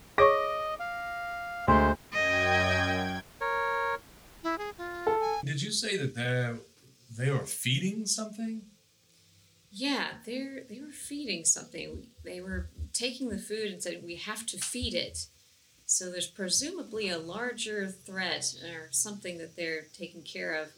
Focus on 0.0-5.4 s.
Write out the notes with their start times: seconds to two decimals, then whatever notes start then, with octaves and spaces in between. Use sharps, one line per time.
0.18 G#4 C#5 D#5 C#6 D6 A#6 D7
0.80 F5
1.68 D2 G#3 C5 C6
2.12 F#2 D#5 G5 G#6
3.41 A#4 C#5
4.43 E4
4.58 G#4
4.78 F4
5.07 A4
5.20 G#5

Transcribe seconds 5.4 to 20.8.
Did you say that they they were feeding something? Yeah, they're they were feeding something. They were taking the food and said we have to feed it. So there's presumably a larger threat or something that they're taking care of.